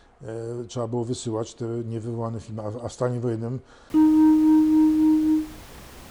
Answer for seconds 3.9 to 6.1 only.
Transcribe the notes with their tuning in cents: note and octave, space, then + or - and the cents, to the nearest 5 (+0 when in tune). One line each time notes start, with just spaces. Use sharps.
D#4 +0